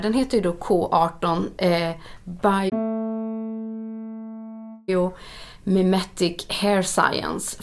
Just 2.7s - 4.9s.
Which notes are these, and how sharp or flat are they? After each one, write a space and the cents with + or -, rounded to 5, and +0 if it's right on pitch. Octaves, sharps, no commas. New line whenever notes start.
A3 +15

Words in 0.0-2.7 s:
Den heter ju då K18 eh,